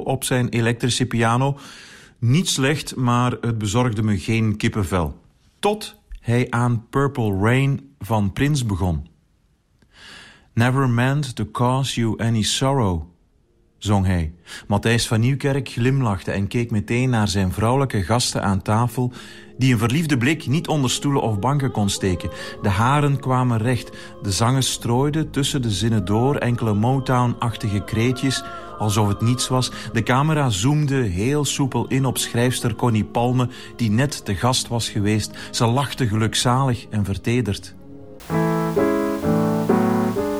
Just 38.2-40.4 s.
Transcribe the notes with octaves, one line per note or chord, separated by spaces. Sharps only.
E3 A3 E4
G#3 C#4 E4 G#4
A2 E3 A3 D4
A2 F#3 B3
G#3 D4 G#4